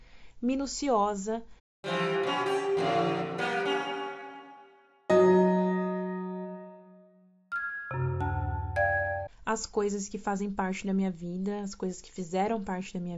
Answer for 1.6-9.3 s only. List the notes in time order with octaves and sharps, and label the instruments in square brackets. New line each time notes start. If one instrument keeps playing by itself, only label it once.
[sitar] E3 F3 G3
B2 C#4
G4
E2 A2 D3
G3 A#3 B3
C#4
[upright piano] F#3 D#5
[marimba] F6 G#6
F#2 C3
D2 A5
D5 F5 G5 G#6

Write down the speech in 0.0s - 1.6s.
minuciosa